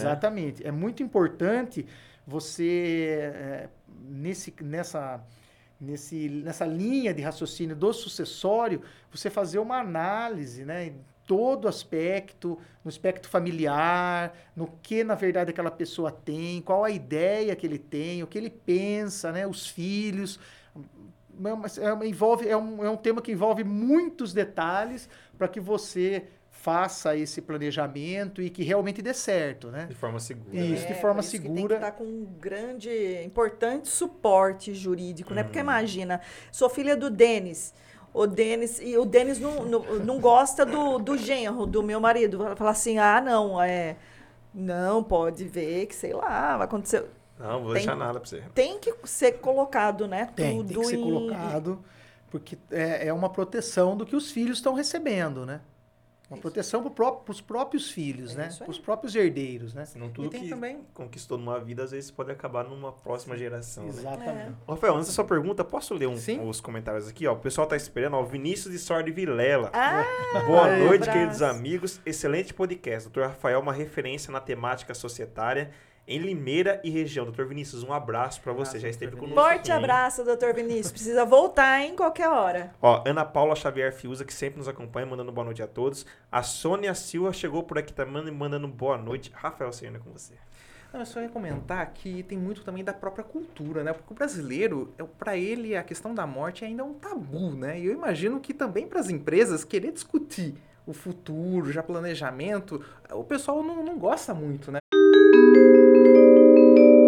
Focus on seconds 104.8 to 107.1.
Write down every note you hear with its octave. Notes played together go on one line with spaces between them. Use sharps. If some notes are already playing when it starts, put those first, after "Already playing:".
D#4 G4
D#4 G#4
B3 G#4
B3 C5
B3
B3
C5
D#4 D5
D#4
B3
B3 D5